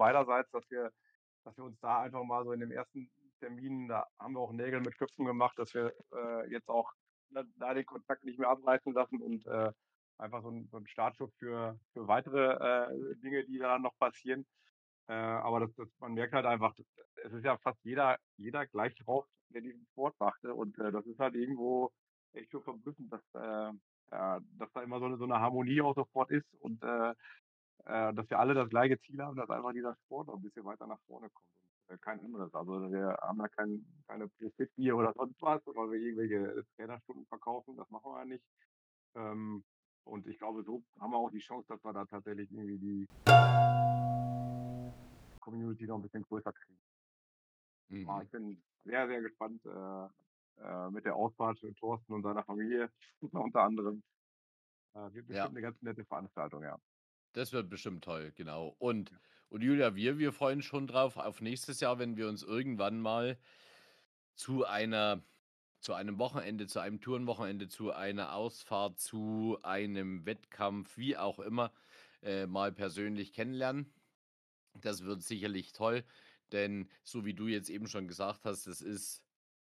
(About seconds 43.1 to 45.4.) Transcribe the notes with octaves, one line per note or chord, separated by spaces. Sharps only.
B2 F5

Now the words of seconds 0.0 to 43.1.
beiderseits, dass wir, dass wir uns da einfach mal so in dem ersten Termin, da haben wir auch Nägel mit Köpfen gemacht, dass wir äh, jetzt auch da, da den Kontakt nicht mehr abreißen lassen und äh, einfach so ein, so ein Startschuss für, für weitere äh, Dinge, die da noch passieren. Äh, aber das, das, man merkt halt einfach, es ist ja fast jeder, jeder gleich drauf, der diesen Sport machte. Und äh, das ist halt irgendwo echt schon verblüffend, dass, äh, ja, dass da immer so eine, so eine Harmonie auch sofort ist und äh, äh, dass wir alle das gleiche Ziel haben, dass einfach dieser Sport noch ein bisschen weiter nach vorne kommt. Und, äh, kein anderes. Also wir haben da kein, keine Profitbier oder sonst was, weil wir irgendwelche Trainerstunden verkaufen. Das machen wir ja nicht. Ähm, und ich glaube, so haben wir auch die Chance, dass wir da tatsächlich irgendwie die